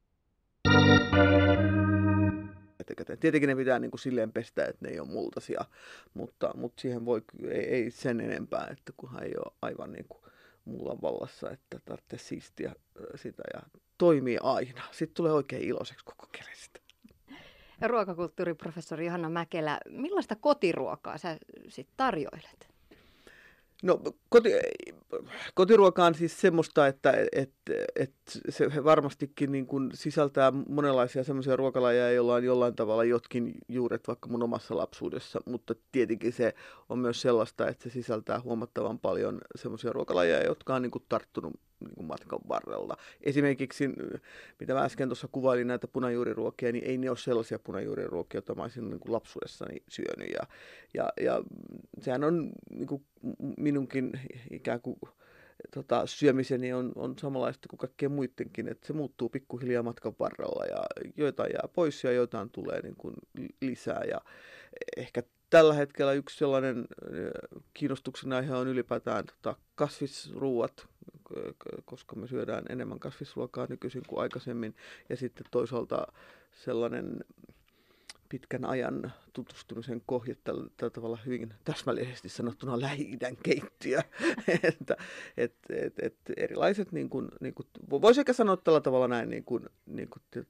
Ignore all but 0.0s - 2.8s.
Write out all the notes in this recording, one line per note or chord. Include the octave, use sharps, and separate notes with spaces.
G2 D3 B3 A#4 F6 A#6
F#2 D4 B4 D5 F5
G2 D#4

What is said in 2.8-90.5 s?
etukäteen. Tietenkin ne pitää niin kuin silleen pestä, että ne ei ole multaisia, mutta, mutta siihen voi, ei, ei sen enempää, että kunhan ei ole aivan niin kuin mulla vallassa, että tarvitsee siistiä sitä ja toimii aina. Sitten tulee oikein iloiseksi koko kerestä. Ruokakulttuuriprofessori Johanna Mäkelä, millaista kotiruokaa sä sitten tarjoilet? No koti, kotiruoka on siis semmoista, että et, et se varmastikin niin kuin sisältää monenlaisia semmoisia ruokalajeja, joilla on jollain tavalla jotkin juuret vaikka mun omassa lapsuudessa, mutta tietenkin se on myös sellaista, että se sisältää huomattavan paljon semmoisia ruokalajeja, jotka on niin kuin tarttunut niin kuin matkan varrella. Esimerkiksi, mitä mä äsken tuossa kuvailin näitä punajuuriruokia, niin ei ne ole sellaisia punajuuriruokia, joita mä olisin niin kuin lapsuudessani syönyt. Ja, ja, ja sehän on niin kuin minunkin ikään kuin tota, syömiseni on, on samanlaista kuin kaikkien muidenkin, että se muuttuu pikkuhiljaa matkan varrella ja joitain jää pois ja joitain tulee niin kuin lisää ja ehkä tällä hetkellä yksi sellainen kiinnostuksen aihe on ylipäätään tota, kasvisruuat, koska me syödään enemmän kasvisruokaa nykyisin kuin aikaisemmin. Ja sitten toisaalta sellainen pitkän ajan tutustumisen kohje tällä, tällä tavalla hyvin täsmällisesti sanottuna lähi keittiö. että et, et, et erilaiset, niin kuin, niin kuin, voisi ehkä sanoa tällä tavalla näin, niin kuin, niin kuin,